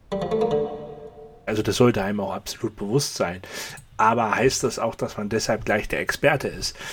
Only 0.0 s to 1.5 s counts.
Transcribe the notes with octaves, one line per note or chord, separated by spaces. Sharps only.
G3
F3
A3
A#3
D3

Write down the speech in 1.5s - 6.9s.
Also das sollte einem auch absolut bewusst sein. Aber heißt das auch, dass man deshalb gleich der Experte ist?